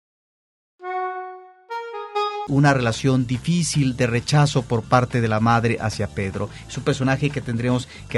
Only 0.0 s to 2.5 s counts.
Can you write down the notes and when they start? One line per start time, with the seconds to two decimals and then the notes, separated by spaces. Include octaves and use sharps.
0.82 F#4
1.70 A#4
1.93 G#4
2.15 G#4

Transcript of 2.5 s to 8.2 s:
una relación difícil de rechazo por parte de la madre hacia Pedro. Es un personaje que tendremos que